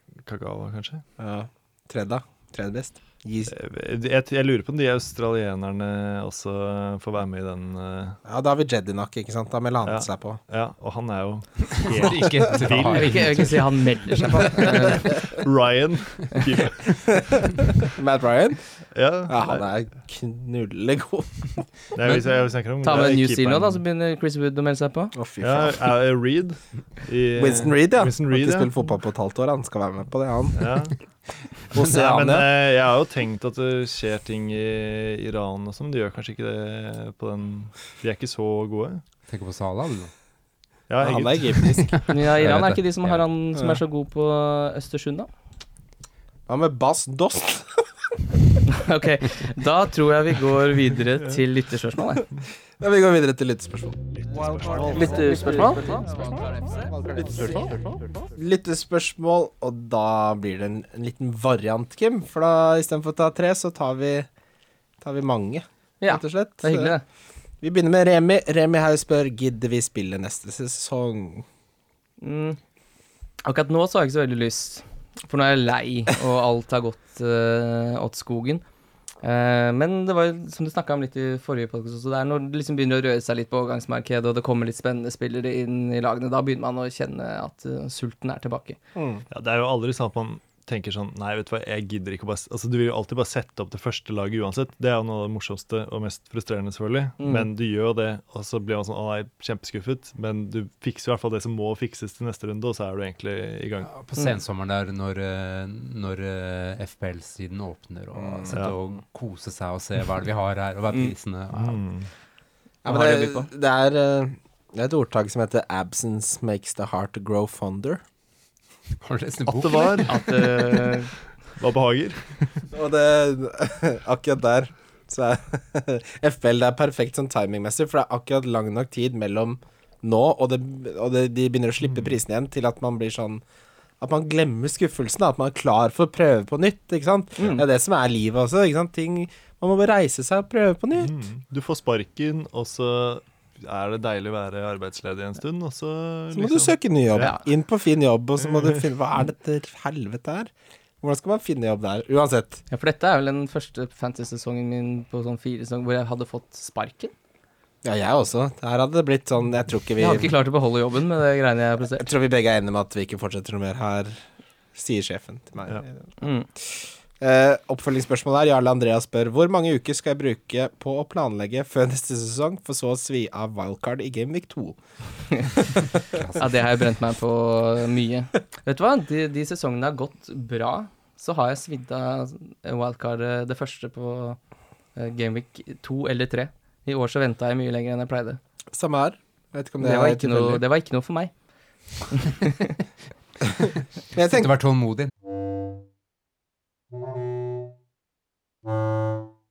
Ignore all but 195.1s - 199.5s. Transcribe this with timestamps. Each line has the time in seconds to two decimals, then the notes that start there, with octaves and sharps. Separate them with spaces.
195.19 G2
196.92 B2
197.03 C3
197.13 B2
198.66 A2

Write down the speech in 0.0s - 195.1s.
Kagawa, kanskje. Ja, Tredje. Tredje best. Gis. Jeg, jeg, lurer på om de australienerne også får være med i den uh... Ja, da har vi Jedinak, ikke sant. Da melder han Ja. seg på. Ja, og han er jo Ikke dra. Jeg vil ikke, ikke si han melder seg på. Eh, Ryan. Matt Ryan? Ja, Ja, han er knullegod. Nei, hvis jeg, hvis jeg om Ta med New. Zealand, da, så begynner Chris Wood å melde seg på. Å, fy Ja, er Reed. i- Winston Reed, ja. Winston har Reed, ikke ja. spilt fotball på et halvt år. Han skal være med på det, han. Ja. Men Oceania. eh, jeg har jo tenkt at det skjer ting i Iran og sånn. De gjør kanskje ikke det på den De er ikke så gode. Tenker på Salah, du. Ja, han er Egypt. egyptisk. Ja, Iran er ikke de som har han som er så god på Østersund, da? Hva med Bass Dost? Ok, da tror jeg vi går videre til lytterspørsmål. Ja, vi går videre til lyttespørsmål. Lyttespørsmål? Lyttespørsmål, og da blir det en, en liten variant, Kim. For da istedenfor å ta tre, så tar vi, tar vi mange, Ja, rett og slett. det er hyggelig, det. Vi begynner med Remi. Remi Haug spør gidder vi spille neste sesong. Mm. Akkurat nå så har jeg ikke så veldig lyst, for nå er jeg lei, og alt har gått uh, åt skogen. Uh, men det var som du snakka om litt i forrige podkast også, det er når det liksom begynner å røre seg litt på overgangsmarkedet, og det kommer litt spennende spillere inn i lagene, da begynner man å kjenne at uh, sulten er tilbake. Ja, det er jo aldri sånn at man tenker sånn Nei, vet du hva, jeg gidder ikke å bare Altså, Du vil jo alltid bare sette opp det første laget uansett. Det er jo noe av det morsomste og mest frustrerende, selvfølgelig. Mm. Men du gjør det, og så blir man sånn Å nei, kjempeskuffet. Men du fikser i hvert fall det som må fikses til neste runde, og så er du egentlig i gang. Ja, På sensommeren der, når, eh, når eh, FPL-siden åpner, og sitte Ja. og kose seg og se hva er det vi har her, og hva er Mm. prisene. Ja. Mm. Ja, men det, det, er, eh, det er et ordtak som heter 'absence makes the heart grow fonder'. Har du lest en bok? At det var At det var behager. Og det Akkurat der så er FL det er perfekt sånn timingmessig, for det er akkurat lang nok tid mellom nå og, det, og det, de begynner å slippe prisene igjen, til at man blir sånn At man glemmer skuffelsen, at man er klar for å prøve på nytt. Ikke sant? Mm. Det er det som er livet også. Ikke sant? Ting, man må bare reise seg og prøve på nytt. Mm. Du får sparken, og så er det deilig å være arbeidsledig en stund, og så Så må du søke ny jobb. Ja. Inn på Finn jobb, og så må du finne Hva er dette helvete her? Hvordan skal man finne jobb der? Uansett. Ja, for dette er vel den første fantasy-sesongen min på sånn fire sesonger hvor jeg hadde fått sparken. Ja, jeg også. Her hadde det blitt sånn Jeg tror ikke vi Jeg hadde ikke klart å beholde jobben med det greiene jeg har prestert. Jeg tror vi begge er enige om at vi ikke fortsetter noe mer her, sier sjefen til meg. Ja. Mm. Eh, oppfølgingsspørsmålet er Jarle Andreas spør hvor mange uker skal jeg bruke på å planlegge før neste sesong, for så å svi av wildcard i Gameweek 2? Ja, det har jeg brent meg på mye. Vet du hva, de, de sesongene har gått bra. Så har jeg svidd av wildcard eh, det første på Game Week 2 eller 3. I år så venta jeg mye lenger enn jeg pleide. Samme her. Det, Det var ikke noe, det var ikke noe for meg. Men jeg Sitte og være tålmodig.